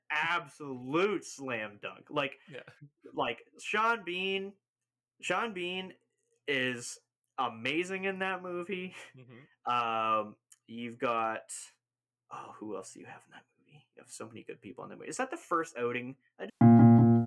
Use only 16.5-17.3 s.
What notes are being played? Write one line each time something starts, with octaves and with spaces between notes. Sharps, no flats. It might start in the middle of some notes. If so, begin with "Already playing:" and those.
A#2
A#2
A#2